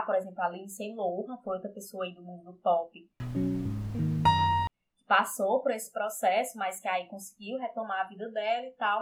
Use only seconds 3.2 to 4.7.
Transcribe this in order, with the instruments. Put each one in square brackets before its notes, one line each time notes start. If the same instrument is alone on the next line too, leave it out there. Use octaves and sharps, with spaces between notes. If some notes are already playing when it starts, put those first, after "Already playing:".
Already playing: [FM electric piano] B2
F#3 C#4
G#2
D#3 A#3
[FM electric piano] F#2 [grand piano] A#5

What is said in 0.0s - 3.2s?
Por exemplo, a Lindsay Lohan foi outra pessoa aí do mundo do pop